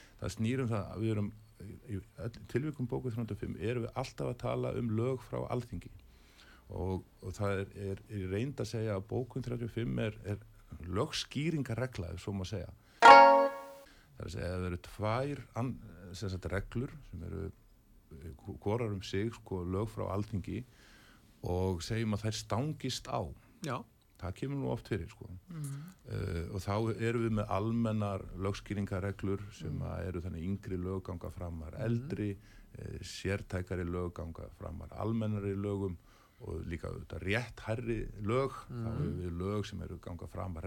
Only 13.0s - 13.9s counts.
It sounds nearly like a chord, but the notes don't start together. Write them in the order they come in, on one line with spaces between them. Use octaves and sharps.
A#3 A#4 C#4 C#5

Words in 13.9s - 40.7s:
Það er að segja að það eru tvær an, sem sagt, reglur sem eru hvorar um sig, sko, lög frá alþingi og segjum að þær stangist á. Já, Það kemur nú oft fyrir, sko. Uh, og þá erum við með almennar lögskýringarreglur sem eru þannig yngri lögganga framar, eldri, uh, sértækari lögganga framar, almennari lögum og líka auðvitað rétt hærri lög, þá erum við lög sem eru ganga framar